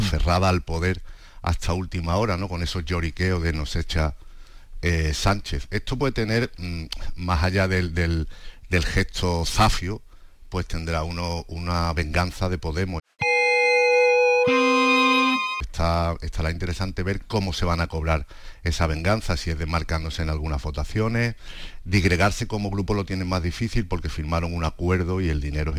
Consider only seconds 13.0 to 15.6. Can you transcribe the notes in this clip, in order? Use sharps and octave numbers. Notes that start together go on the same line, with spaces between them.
B4 G#5 C7
C4 C6 D#6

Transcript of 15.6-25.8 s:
Está, estará interesante ver cómo se van a cobrar esa venganza, si es demarcándose en algunas votaciones. Digregarse como grupo lo tienen más difícil porque firmaron un acuerdo y el dinero es